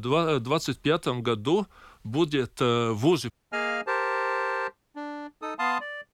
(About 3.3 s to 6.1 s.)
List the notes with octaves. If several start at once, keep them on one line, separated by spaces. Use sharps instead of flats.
A#3 G#4 D#5 F5 G#5 F6
G4 A#4 C5 A5
D4
D#4 A4 D#6
B3 F5 A5 C6 D#6
D5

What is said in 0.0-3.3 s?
2025 году будет в ВУЗе